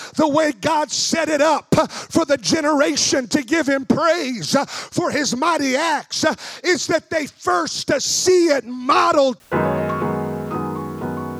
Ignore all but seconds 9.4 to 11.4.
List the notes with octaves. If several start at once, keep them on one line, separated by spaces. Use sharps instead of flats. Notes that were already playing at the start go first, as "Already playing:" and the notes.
F#2 D#3 G#3 B3 D#4 B4
C#5
D#5
C#6
F#2 D#3 G#3 B3 D#4
F#2 D#3 G#3 B3 D#4 D#6
C#6
F#2 D#3 G#3 B3 D#4
C#6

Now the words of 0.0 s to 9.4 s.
the way God set it up for the generation to give him praise for his mighty acts is that they first see it modeled